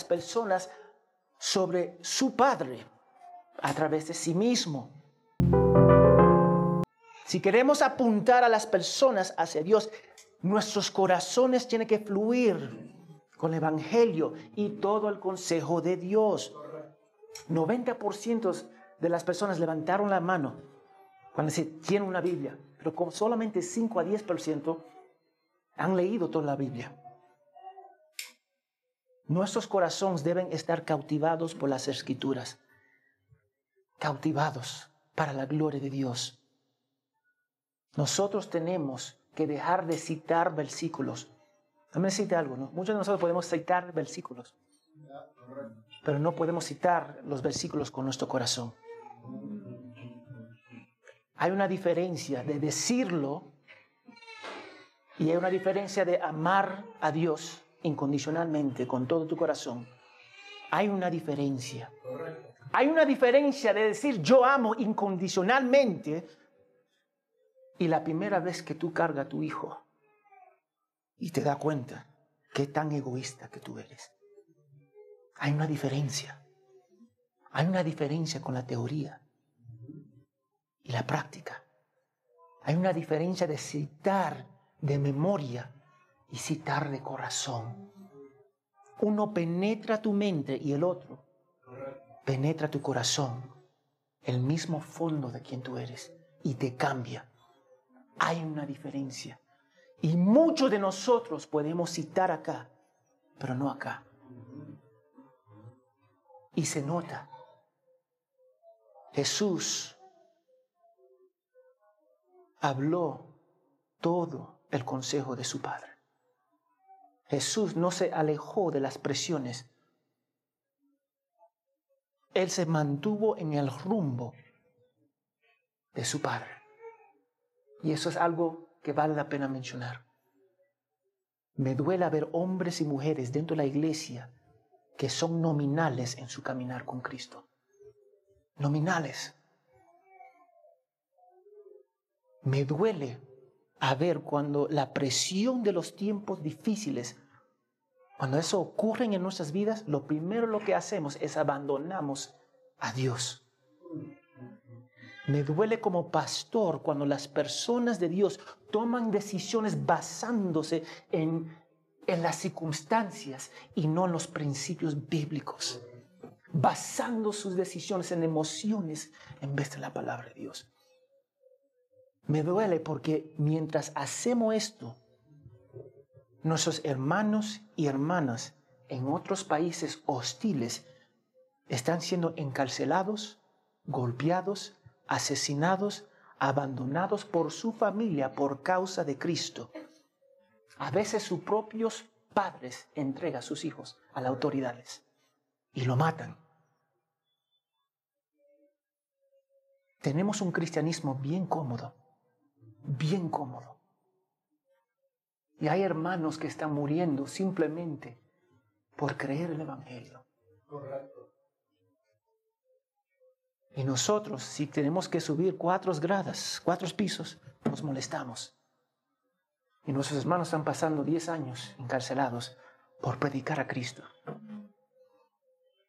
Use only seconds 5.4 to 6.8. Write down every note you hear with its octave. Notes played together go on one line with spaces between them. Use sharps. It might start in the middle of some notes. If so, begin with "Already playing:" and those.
Already playing: D2 C3 F3
G4 B4
D2 C3 F3 B4 D5
B4 D5
G#4 C5
D3 F3 G#4 C5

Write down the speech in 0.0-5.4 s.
personas sobre su Padre a través de sí mismo.